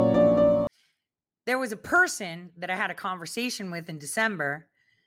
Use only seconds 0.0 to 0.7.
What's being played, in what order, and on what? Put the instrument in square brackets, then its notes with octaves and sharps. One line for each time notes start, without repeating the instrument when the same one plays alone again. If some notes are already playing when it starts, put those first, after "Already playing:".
Already playing: [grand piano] A#2 F#3 C#4 [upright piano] C#5 D5
[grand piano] A#1 [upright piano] D5
[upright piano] D5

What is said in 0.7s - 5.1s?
There was a person that I had a conversation with in December.